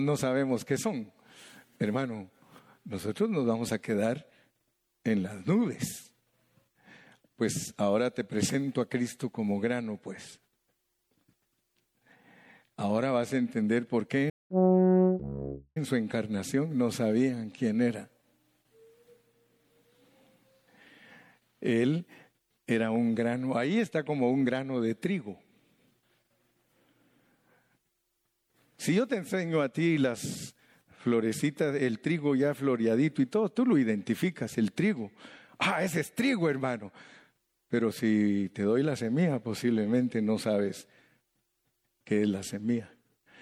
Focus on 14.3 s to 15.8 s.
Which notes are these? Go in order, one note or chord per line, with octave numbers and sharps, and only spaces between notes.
F#3
C#2